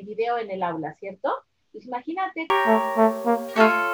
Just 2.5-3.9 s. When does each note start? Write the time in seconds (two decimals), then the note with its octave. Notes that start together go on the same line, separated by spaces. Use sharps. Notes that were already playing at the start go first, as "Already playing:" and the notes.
Already playing: G4 A#4 C#5
2.66 A3
2.97 A3
3.26 A#3
3.56 A3 F4 A4 C#5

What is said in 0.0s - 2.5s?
video en el aula, ¿cierto? Pues imagínate